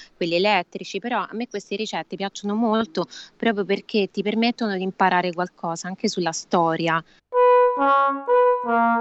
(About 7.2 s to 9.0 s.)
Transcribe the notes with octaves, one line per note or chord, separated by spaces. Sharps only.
B4
C#4
B4
A#3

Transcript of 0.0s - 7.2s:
quelli elettrici, però a me queste ricette piacciono molto proprio perché ti permettono di imparare qualcosa anche sulla storia.